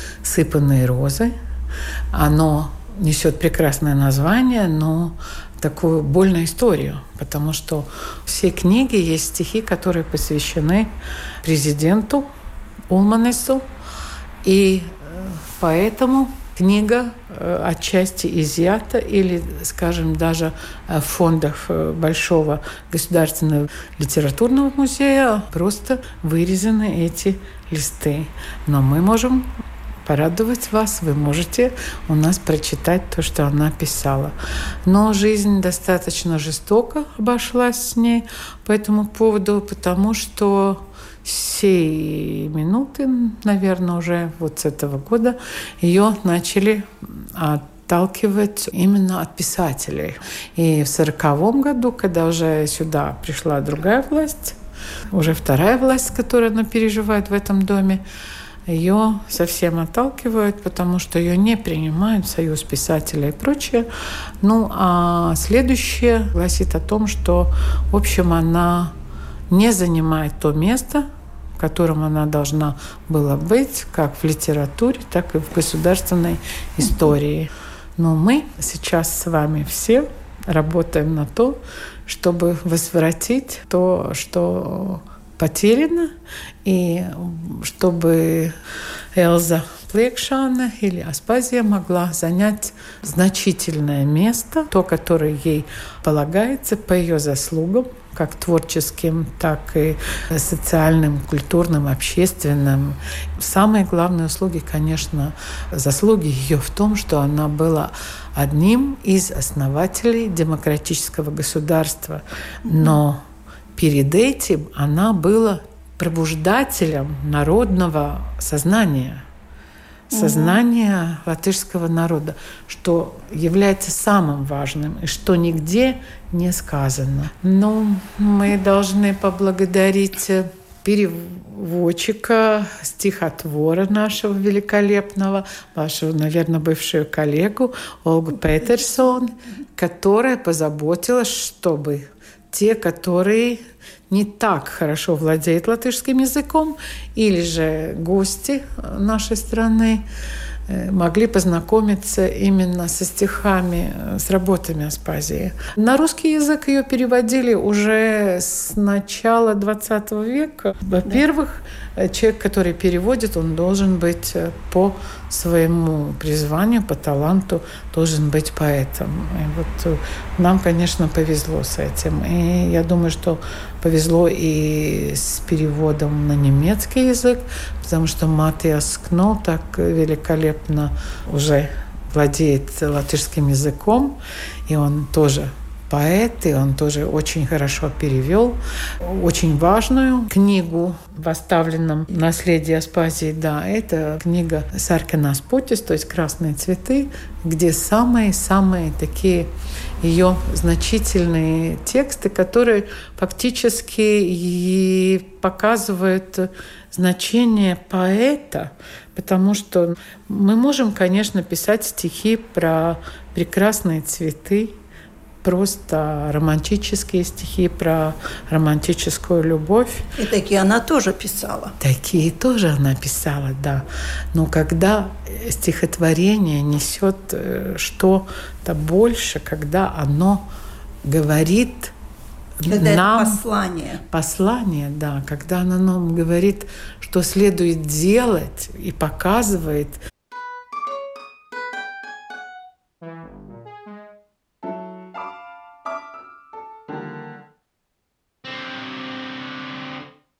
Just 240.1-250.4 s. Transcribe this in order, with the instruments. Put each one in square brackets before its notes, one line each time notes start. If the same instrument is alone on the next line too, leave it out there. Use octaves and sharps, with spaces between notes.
[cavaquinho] B4
D6
C#5
D#6
B4
G5
G#5
F#5
[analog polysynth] E3
G1
A#2
G#4
G#3
[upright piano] F#3 E4 A4
F5 A5 B5 D6
E5 A5 D6 F6
E6
A4
D3 D#3 F3 G3 A#3
[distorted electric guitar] D3 C4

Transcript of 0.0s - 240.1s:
«Сыпанные розы». Оно несет прекрасное название, но такую больную историю, потому что все книги есть стихи, которые посвящены президенту Улманесу, и э, поэтому книга э, отчасти изъята или, скажем, даже в фондах э, Большого государственного литературного музея просто вырезаны эти листы. Но мы можем порадовать вас. Вы можете у нас прочитать то, что она писала. Но жизнь достаточно жестоко обошлась с ней по этому поводу, потому что сей минуты, наверное, уже вот с этого года ее начали отталкивать именно от писателей. И в сороковом году, когда уже сюда пришла другая власть, уже вторая власть, которую она переживает в этом доме, ее совсем отталкивают, потому что ее не принимают союз писателей и прочее. Ну, а следующее гласит о том, что, в общем, она не занимает то место, в котором она должна была быть, как в литературе, так и в государственной истории. Но мы сейчас с вами все работаем на то, чтобы возвратить то, что потеряно, и чтобы Элза Плekšana или Аспазия могла занять значительное место, то, которое ей полагается по ее заслугам, как творческим, так и социальным, культурным, общественным. Самые главные услуги, конечно, заслуги ее в том, что она была одним из основателей демократического государства. Но перед этим она была пробуждателем народного сознания, сознания угу. латышского народа, что является самым важным и что нигде не сказано. Но мы должны поблагодарить переводчика, стихотвора нашего великолепного, вашего, наверное, бывшую коллегу Ольгу Петерсон, которая позаботилась, чтобы те, которые не так хорошо владеют латышским языком, или же гости нашей страны могли познакомиться именно со стихами, э, с работами Аспазии. На русский язык ее переводили уже с начала XX века. Во-первых, Э, человек, который переводит, он должен быть э, по своему призванию, по таланту, должен быть поэтом. И вот э, нам, конечно, повезло с этим. И я думаю, что повезло и с переводом на немецкий язык, потому что Матиас Кно так великолепно уже владеет латышским языком, и он тоже поэт, и он тоже очень хорошо перевел очень важную книгу в оставленном наследии Аспазии. Да, это книга Саркина Спутис, то есть «Красные цветы», где самые-самые такие ее значительные тексты, которые фактически и показывают значение поэта, потому что мы можем, конечно, писать стихи про прекрасные цветы, просто романтические стихи про романтическую любовь. И такие она тоже писала. Такие тоже она писала, да. Но когда стихотворение несет э, что-то больше, когда оно говорит когда нам это послание. Послание, да, когда оно нам говорит, что следует делать и показывает